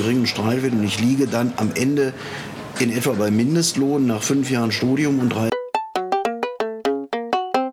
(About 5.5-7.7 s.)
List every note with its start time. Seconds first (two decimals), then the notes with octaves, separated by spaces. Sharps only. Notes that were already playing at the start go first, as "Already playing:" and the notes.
5.52 B4
5.75 A5
5.96 F#3
6.12 G4
6.25 A#3
6.43 B4
6.60 A3
6.85 C#3
7.13 A#3
7.33 F#4
7.54 C4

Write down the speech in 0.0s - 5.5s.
geringen Streitwert und ich liege dann am Ende in etwa bei Mindestlohn nach fünf Jahren Studium und drei